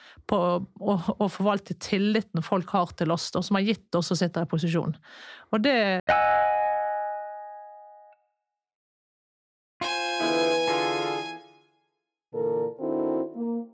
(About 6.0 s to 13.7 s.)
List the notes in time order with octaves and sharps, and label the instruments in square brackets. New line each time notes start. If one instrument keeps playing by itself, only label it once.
[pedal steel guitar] D#5 F#5 G#5 E6
[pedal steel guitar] F4 C5 [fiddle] G#5
[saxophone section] D3 G#3 E4 [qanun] E3 B3 E5
[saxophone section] D3 F4 [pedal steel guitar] G#4 A4
[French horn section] A#2 D3 E3 A4 A#4
D#3 C4 D4 E4 F#4 A4
A#3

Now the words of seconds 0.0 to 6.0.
på, og, og, forvalte tilliten folk har til oss, da, som har gitt oss å sitte i posisjon. Og det,